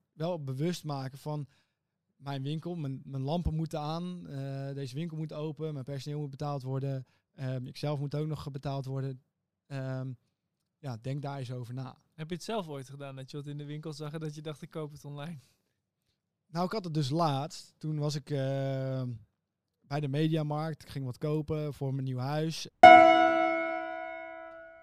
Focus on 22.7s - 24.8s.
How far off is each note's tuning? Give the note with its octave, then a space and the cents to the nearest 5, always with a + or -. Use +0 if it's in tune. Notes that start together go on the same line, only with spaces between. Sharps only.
E4 +0 F#5 -40